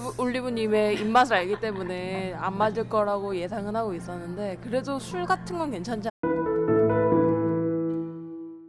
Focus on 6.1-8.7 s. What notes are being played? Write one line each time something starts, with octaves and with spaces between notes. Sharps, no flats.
E3 B4
A4
A2 A4
B4
E3